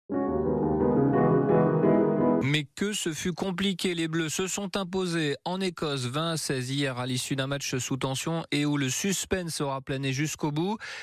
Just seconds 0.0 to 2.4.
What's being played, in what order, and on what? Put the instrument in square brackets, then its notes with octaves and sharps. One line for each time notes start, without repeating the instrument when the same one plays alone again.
[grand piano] G#3 C#4 F#4
D#2
D#3 G#3 B3
D#2
D#3 G#3 B3
C#3
E3 G#3 B3 F#4
C#3
E3 G#3 B3 F#4
D#3
G#3 B3 E4
D#3
G#3 B3 E4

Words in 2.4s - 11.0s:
Mais que ce fut compliqué, les Bleus se sont imposés en Écosse 20 à 16 hier à l'issue d'un match sous tension et où le suspense aura plané jusqu'au bout.